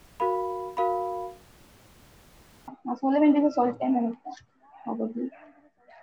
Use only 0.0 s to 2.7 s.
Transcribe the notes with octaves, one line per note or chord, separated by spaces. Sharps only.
F#4 A#4 F5 B5
F#4 A#4 F5 B5